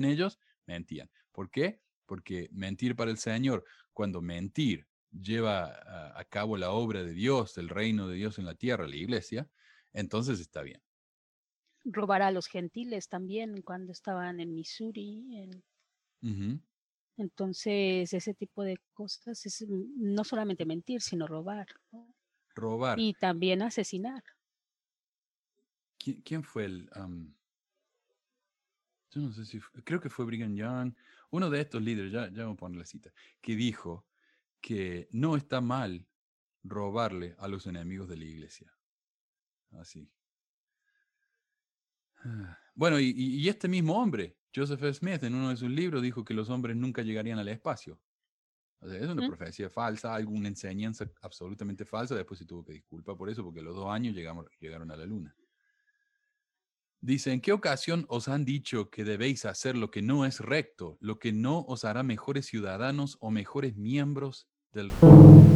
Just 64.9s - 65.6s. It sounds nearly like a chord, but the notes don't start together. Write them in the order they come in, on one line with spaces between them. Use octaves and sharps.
E3 D3 G#2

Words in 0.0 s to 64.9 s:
ellos? Mentían. ¿Por qué? Porque mentir para el Señor, cuando mentir lleva a, cabo la obra de Dios, el reino de Dios en la tierra, la iglesia, entonces está bien. Robar a los gentiles también cuando estaban en Missouri. En... Entonces, ese tipo de cosas es no solamente mentir, sino robar. Robar. Y también asesinar. ¿Quién, fue el... yo no sé si... creo que fue Brigham Young, uno de estos líderes, ya, ya vamos a poner la cita, que dijo que no está mal robarle a los enemigos de la iglesia. Así. Bueno, y este mismo hombre, Joseph Smith en uno de sus libros dijo que los hombres nunca llegarían al espacio. es una profecía falsa, alguna enseñanza absolutamente falsa. Después se tuvo que disculpar por eso, porque los dos años llegamos, llegaron a la luna. Dice, ¿en qué ocasión os han dicho que debéis hacer lo que no es recto, lo que no os hará mejores ciudadanos o mejores miembros del